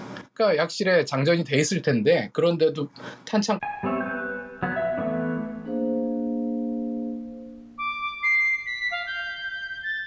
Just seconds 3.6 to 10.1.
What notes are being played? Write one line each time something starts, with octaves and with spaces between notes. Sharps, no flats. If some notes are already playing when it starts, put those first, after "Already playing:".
G#5
G3 B3 C4 C#5 E5
B4 G6
F#3 B3
E5
E3 A3 B3 D4
A#3 D4 G#4 C5 F5
D6
C7
B6
F5
G6
A6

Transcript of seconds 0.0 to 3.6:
그러니까 약실에 장전이 돼 있을 텐데 그런데도 탄창